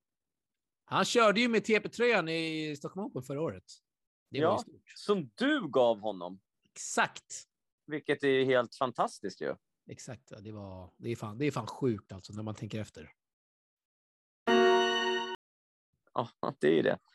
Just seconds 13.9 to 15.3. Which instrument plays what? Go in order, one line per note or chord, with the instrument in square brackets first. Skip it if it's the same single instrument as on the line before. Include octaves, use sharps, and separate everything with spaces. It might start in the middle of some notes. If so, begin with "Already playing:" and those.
[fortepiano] A#3 [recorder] F#4 [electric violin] A#5 F#6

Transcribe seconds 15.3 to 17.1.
Ja, det är det.